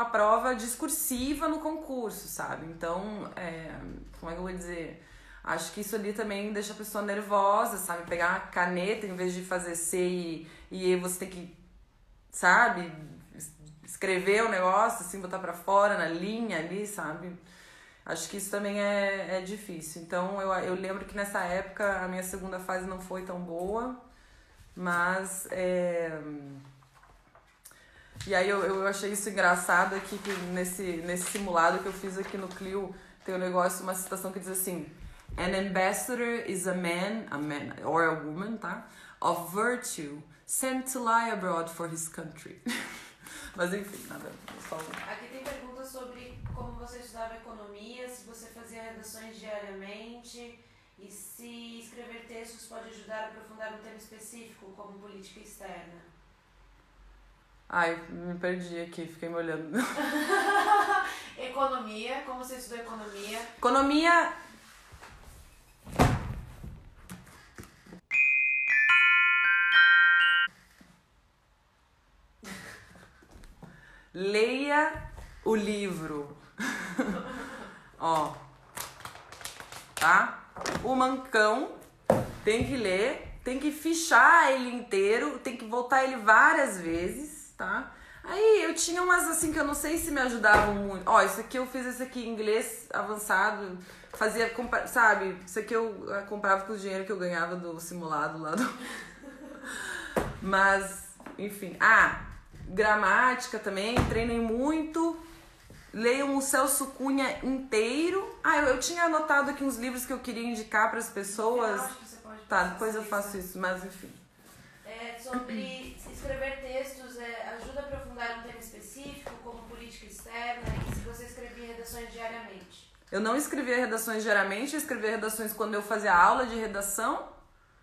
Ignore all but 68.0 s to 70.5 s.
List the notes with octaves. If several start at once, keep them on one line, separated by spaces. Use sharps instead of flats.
C7 D7 D#7
A6 B6 D7
C6 F6 B6 C#7 D#7 F#7
G6
F6 G6 A#6 G7
F7 F#7